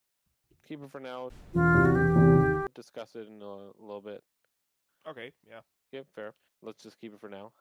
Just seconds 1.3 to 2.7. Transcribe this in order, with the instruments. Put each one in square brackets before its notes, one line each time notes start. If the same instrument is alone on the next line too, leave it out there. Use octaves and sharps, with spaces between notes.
[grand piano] E1 [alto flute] F4
[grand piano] E2 C3 E3
[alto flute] F#4
[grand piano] E1 [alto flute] G4
[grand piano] E2 C3 E3
D#2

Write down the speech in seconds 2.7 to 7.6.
Discuss it in a, little bit. Okay, yeah. Yeah, fair. Let's just keep it for now.